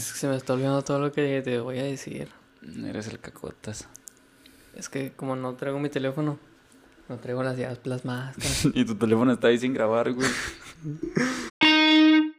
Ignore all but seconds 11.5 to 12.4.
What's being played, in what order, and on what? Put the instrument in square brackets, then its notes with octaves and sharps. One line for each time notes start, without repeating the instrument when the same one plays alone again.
[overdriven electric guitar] D#4 A#5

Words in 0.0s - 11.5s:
Es que se me está olvidando todo lo que te voy a decir. Eres el cacotas. Es que como no traigo mi teléfono, no traigo las llaves plasmadas. y tu teléfono está ahí sin grabar, güey.